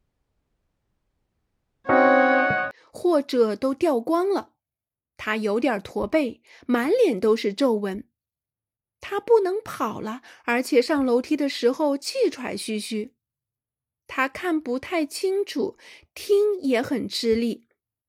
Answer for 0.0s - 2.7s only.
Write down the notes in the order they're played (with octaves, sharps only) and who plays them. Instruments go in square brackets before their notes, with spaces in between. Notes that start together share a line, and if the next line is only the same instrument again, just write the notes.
[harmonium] C4 [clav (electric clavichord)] C#4 D#4 F#4 [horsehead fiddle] C#5 D#5 [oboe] F#5